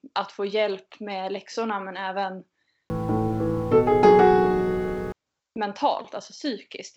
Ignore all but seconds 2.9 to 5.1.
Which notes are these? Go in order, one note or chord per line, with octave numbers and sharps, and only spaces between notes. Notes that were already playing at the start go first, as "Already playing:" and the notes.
Already playing: A2 E3
A2
E3
B2 A4
G#4
F#3 G#4
F#4